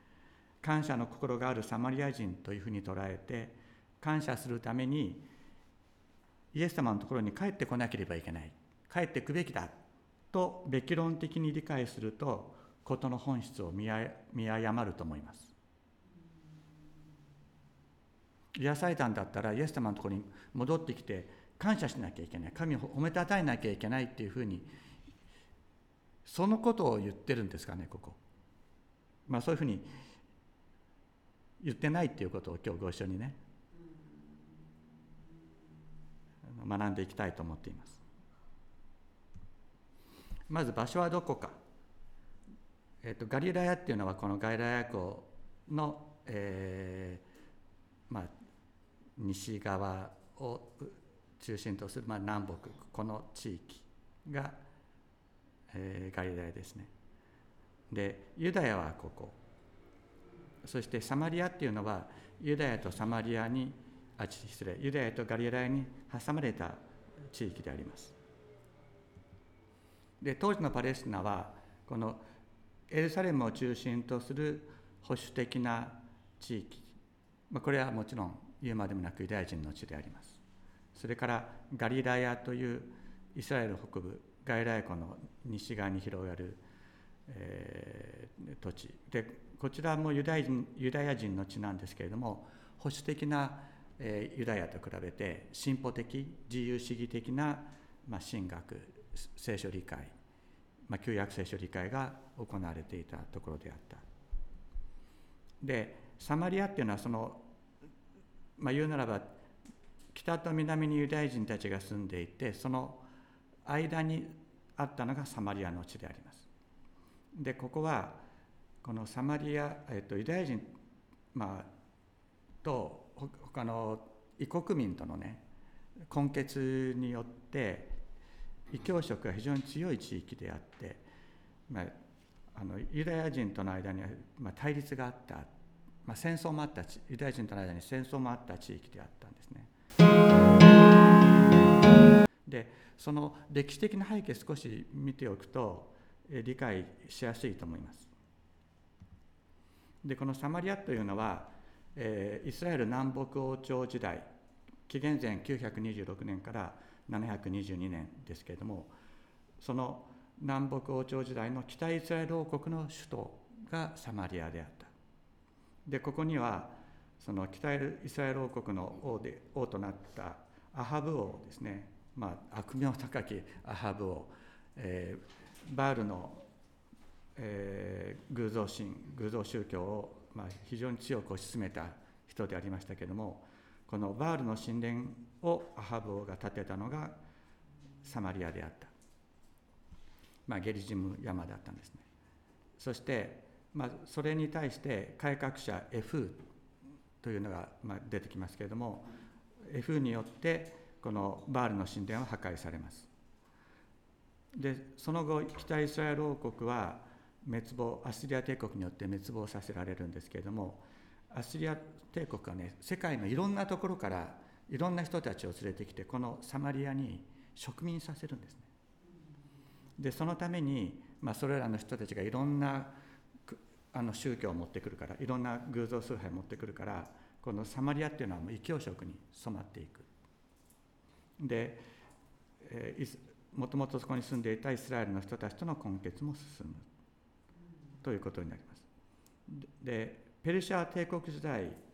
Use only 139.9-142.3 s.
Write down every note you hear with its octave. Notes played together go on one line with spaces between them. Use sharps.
F3 G#3
F#2
F3 G#3
F#2
C#3
F3
D#2 G#3